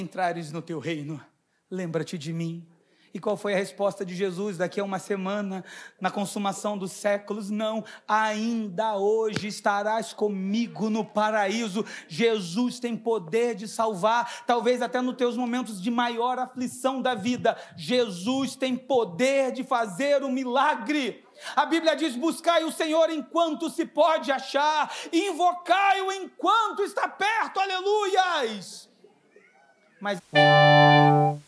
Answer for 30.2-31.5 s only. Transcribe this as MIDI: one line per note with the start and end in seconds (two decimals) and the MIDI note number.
30.36 31.33 50
30.36 31.07 74
30.36 31.28 79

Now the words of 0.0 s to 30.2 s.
entrares no teu reino, lembra-te de mim. E qual foi a resposta de Jesus daqui a uma semana, na consumação dos séculos? Não, ainda hoje estarás comigo no paraíso. Jesus tem poder de salvar, talvez até nos teus momentos de maior aflição da vida. Jesus tem poder de fazer o um milagre. A Bíblia diz: buscai o Senhor enquanto se pode achar, invocai-o enquanto está perto, aleluias. Mas